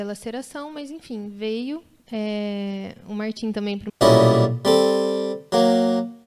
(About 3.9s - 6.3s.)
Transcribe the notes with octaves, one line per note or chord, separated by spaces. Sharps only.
B1 A#2 G3 C#4 E4 D#5
G3 C4 A4
F#3 A#3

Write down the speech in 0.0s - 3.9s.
laceração, mas enfim, veio é, o Martim também pro